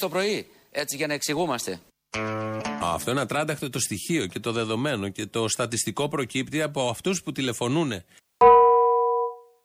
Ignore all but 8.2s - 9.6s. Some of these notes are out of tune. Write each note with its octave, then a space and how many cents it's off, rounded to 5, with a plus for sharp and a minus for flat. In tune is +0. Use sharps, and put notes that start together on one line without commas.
A#4 +20 F#5 +0 B5 +0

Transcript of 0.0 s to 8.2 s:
το πρωί. Έτσι για να εξηγούμαστε. Αυτό είναι ατράνταχτο το στοιχείο και το δεδομένο και το στατιστικό προκύπτει από αυτούς που τηλεφωνούν